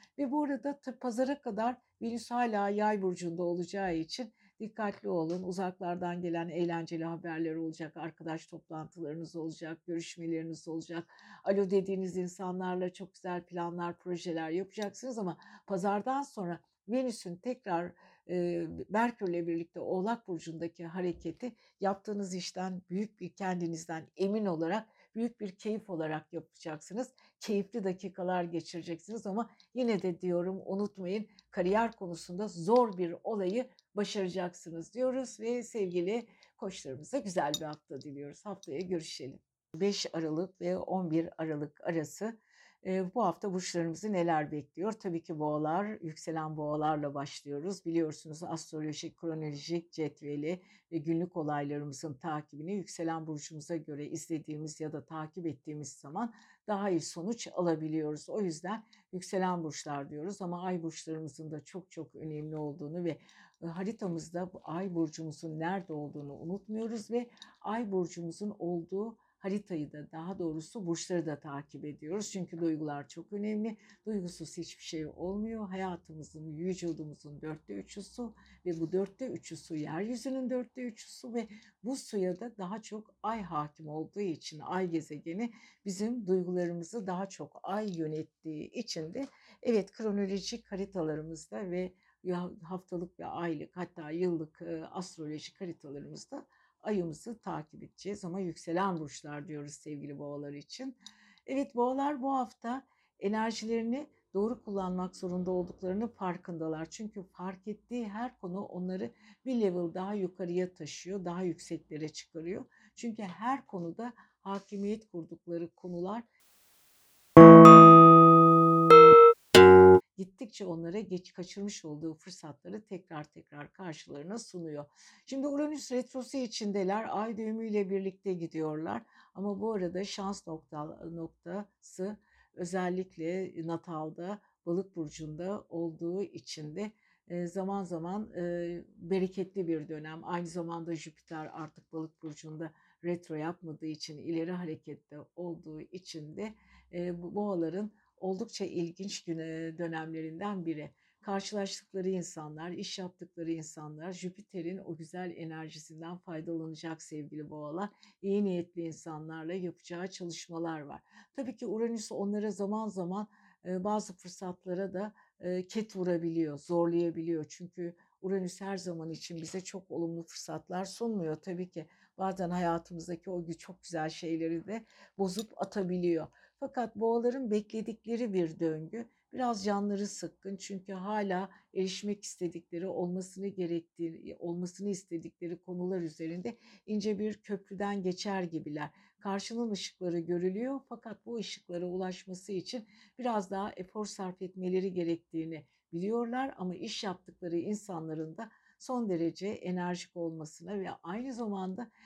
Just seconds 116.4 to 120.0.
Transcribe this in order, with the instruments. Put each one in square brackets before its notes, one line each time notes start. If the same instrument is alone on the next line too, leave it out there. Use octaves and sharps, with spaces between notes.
[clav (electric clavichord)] E3 [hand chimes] A3 C#6
[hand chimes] D#6
A#4 E6
[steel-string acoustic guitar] F#2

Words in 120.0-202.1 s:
gittikçe onlara geç kaçırmış olduğu fırsatları tekrar tekrar karşılarına sunuyor. Şimdi Uranüs retrosu içindeler. Ay düğümüyle birlikte gidiyorlar. Ama bu arada şans nokta, noktası özellikle natalda balık burcunda olduğu için de zaman zaman bereketli bir dönem. Aynı zamanda Jüpiter artık balık burcunda retro yapmadığı için ileri harekette olduğu için de boğaların oldukça ilginç dönemlerinden biri. Karşılaştıkları insanlar, iş yaptıkları insanlar Jüpiter'in o güzel enerjisinden faydalanacak sevgili boğalar. İyi niyetli insanlarla yapacağı çalışmalar var. Tabii ki Uranüs onlara zaman zaman bazı fırsatlara da ket vurabiliyor, zorlayabiliyor. Çünkü Uranüs her zaman için bize çok olumlu fırsatlar sunmuyor. Tabii ki bazen hayatımızdaki o çok güzel şeyleri de bozup atabiliyor. Fakat boğaların bekledikleri bir döngü biraz canları sıkkın çünkü hala erişmek istedikleri, olmasını gerektiği, olmasını istedikleri konular üzerinde ince bir köprüden geçer gibiler. Karşının ışıkları görülüyor fakat bu ışıklara ulaşması için biraz daha efor sarf etmeleri gerektiğini biliyorlar ama iş yaptıkları insanların da son derece enerjik olmasına ve aynı zamanda